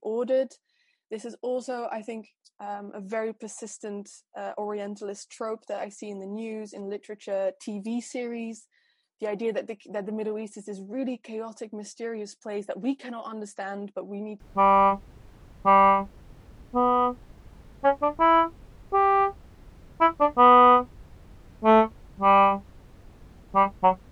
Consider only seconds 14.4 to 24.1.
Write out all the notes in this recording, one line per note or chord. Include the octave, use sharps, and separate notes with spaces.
G3
G3
B3
C#4
D4
E4
G4
E4
D4
B3
A3
G3
G3
F#3